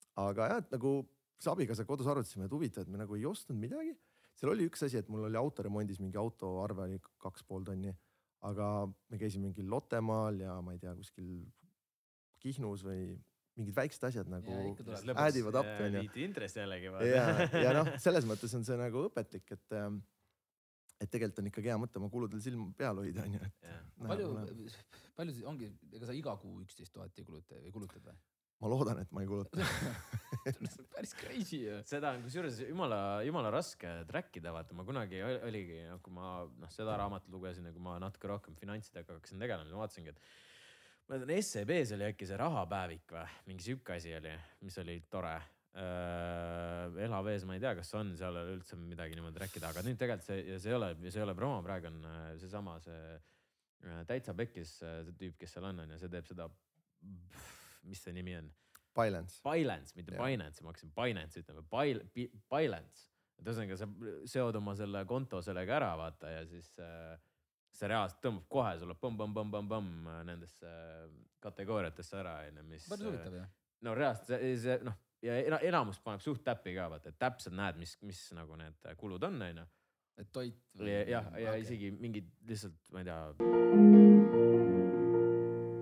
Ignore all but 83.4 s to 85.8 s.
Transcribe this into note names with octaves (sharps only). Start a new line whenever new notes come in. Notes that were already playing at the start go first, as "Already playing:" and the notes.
Already playing: F3 A#3
A#4
G#3 F4
A#3
F3
A#2 A#4
F4
F#2
A#3
A#2 F3
A#4